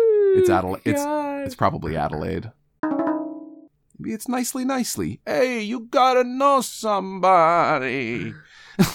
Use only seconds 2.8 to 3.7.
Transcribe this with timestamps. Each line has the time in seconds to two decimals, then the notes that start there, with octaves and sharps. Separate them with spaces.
2.83 D#4
2.91 C#4
2.99 E4
3.07 D#4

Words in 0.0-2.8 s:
It's Adelaide. It's it's probably Adelaide.